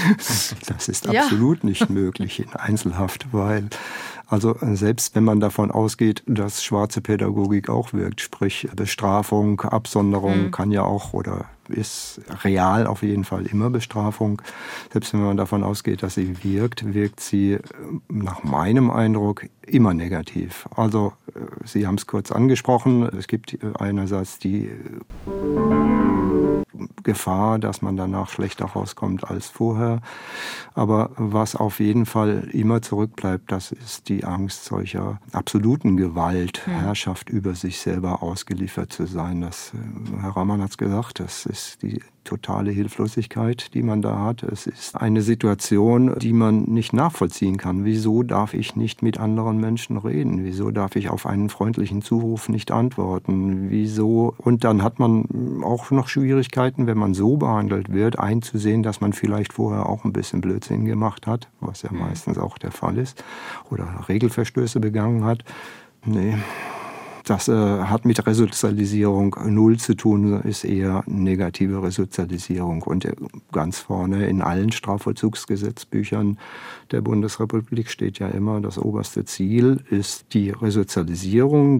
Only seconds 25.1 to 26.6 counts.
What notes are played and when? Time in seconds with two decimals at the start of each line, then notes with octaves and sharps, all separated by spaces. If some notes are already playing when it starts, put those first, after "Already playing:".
25.27 G3
25.42 D3
25.56 D2
25.71 D2
25.85 B3
26.00 G2
26.15 F#3
26.29 D3
26.43 G3